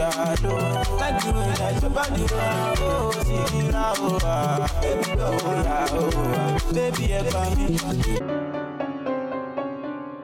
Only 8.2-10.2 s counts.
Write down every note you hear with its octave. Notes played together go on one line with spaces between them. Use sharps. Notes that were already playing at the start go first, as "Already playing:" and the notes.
Already playing: F2 D3 F#3 C#4 C#5
D4 D5
D4 D5
C#4 C#5
C4 C5
C4 C5
C#4 C#5
D4 D5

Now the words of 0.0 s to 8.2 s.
I don't like the way that body roll, oh, Sikira, oh, ah. Baby, come oh, ah. Baby, yeah, baby,